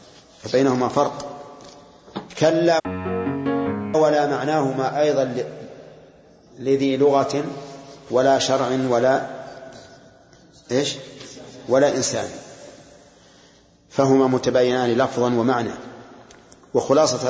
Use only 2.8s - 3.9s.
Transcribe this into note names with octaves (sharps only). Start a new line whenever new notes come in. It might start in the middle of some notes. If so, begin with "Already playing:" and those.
F#2
F#3 A#3
C#3
A#3 C#4
G#2